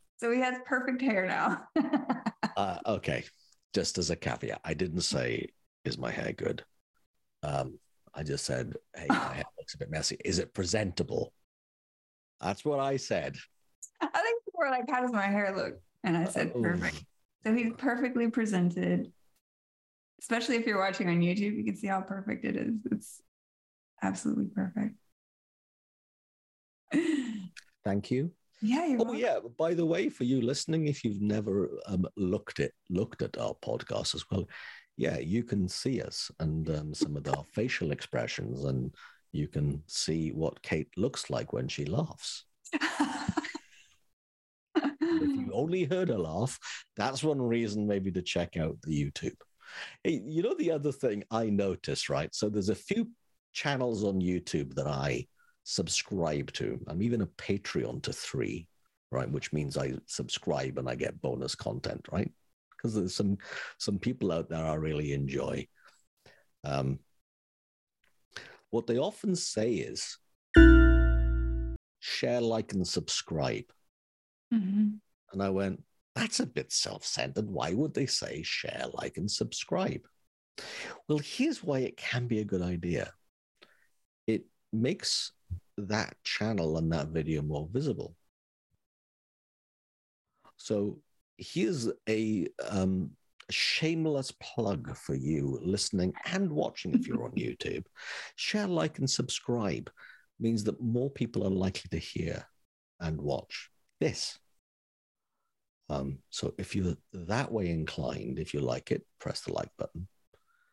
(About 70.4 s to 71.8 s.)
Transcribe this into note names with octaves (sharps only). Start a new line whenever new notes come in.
A#1 E4 F6 F#6 A6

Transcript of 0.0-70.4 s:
So he has perfect hair now. uh, okay. Just as a caveat, I didn't say, is my hair good? Um, I just said, hey, my hair looks a bit messy. Is it presentable? That's what I said. I think people were like, how does my hair look? And I said, perfect. So he's perfectly presented. Especially if you're watching on YouTube, you can see how perfect it is. It's absolutely perfect. Thank you. Yeah. oh, welcome. yeah. By the way, for you listening, if you've never um, looked at looked at our podcast as well, yeah, you can see us and um, some of our facial expressions, and you can see what Kate looks like when she laughs. only heard her laugh, that's one reason maybe to check out the YouTube. Hey, you know the other thing I notice, right? So there's a few channels on YouTube that I subscribe to. I'm even a Patreon to three, right? Which means I subscribe and I get bonus content, right? because there's some some people out there I really enjoy. Um, what they often say is